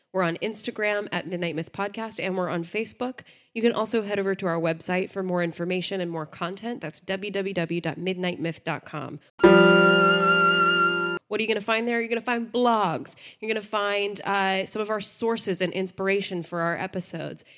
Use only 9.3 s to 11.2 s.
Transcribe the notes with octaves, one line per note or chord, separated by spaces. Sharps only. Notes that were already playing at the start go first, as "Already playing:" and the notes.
F3 G3 F6
F6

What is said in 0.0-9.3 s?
We're on Instagram at Midnight Myth Podcast, and we're on Facebook. You can also head over to our website for more information and more content. That's www.midnightmyth.com.